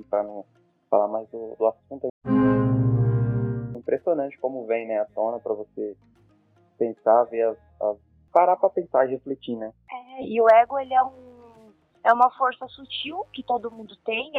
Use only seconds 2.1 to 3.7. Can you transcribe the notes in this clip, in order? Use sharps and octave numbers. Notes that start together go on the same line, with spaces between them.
C2 A#2 G#3 C4
G3 A#3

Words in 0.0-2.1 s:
para não falar mais do, do, assunto. É